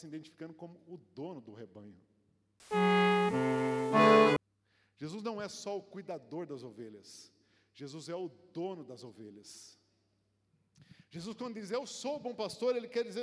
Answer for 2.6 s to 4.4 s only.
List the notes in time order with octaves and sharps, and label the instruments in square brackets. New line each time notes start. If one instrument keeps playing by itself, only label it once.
[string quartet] F#3 [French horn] G#4
[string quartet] C3 [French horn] A4
[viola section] D3 [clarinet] A3 [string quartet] G#4 B4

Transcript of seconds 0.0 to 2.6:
se identificando como o dono do rebanho.